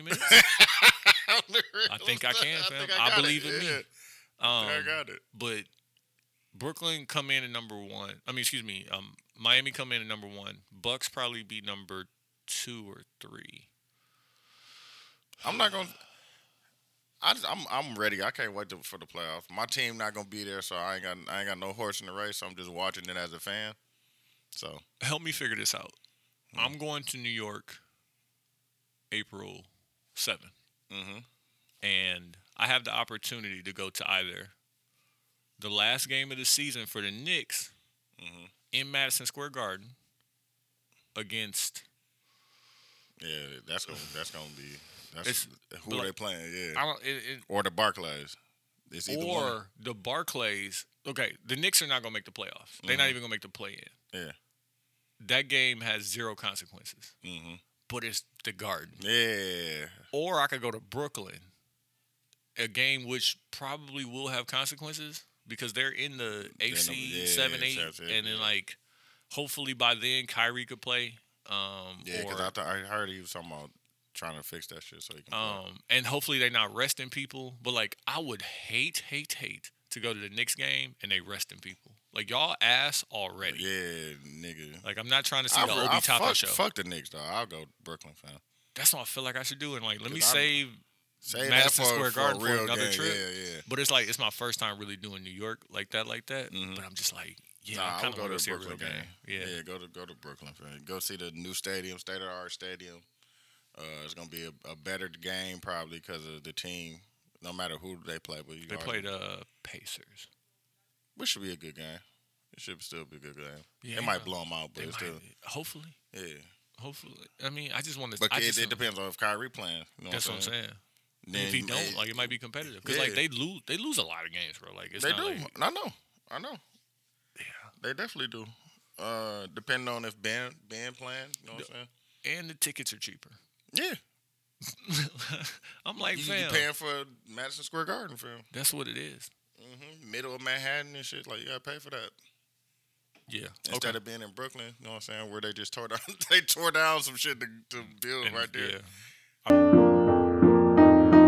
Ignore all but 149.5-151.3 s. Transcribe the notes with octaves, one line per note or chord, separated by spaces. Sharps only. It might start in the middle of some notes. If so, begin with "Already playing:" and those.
Already playing: F2 D4
F3 A#3
F2
F3 A#3
F2 D#4
F3 D#4